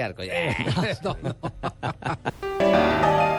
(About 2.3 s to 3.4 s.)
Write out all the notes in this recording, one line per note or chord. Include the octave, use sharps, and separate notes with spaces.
G4
G3 C#4 E4 C#5 D5 E5
D#2 F#4 G4 E5 F5
G#1 G4
D5 D#5 G#5 A5 D#6 A#6
F5 D#7